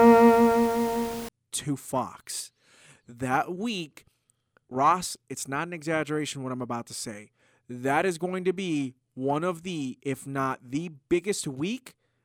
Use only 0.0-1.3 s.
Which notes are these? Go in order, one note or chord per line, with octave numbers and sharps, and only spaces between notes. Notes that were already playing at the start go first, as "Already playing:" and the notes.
Already playing: A#3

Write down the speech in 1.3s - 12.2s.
to Fox. That week, Ross, it's not an exaggeration what I'm about to say. That is going to be one of the, if not the biggest week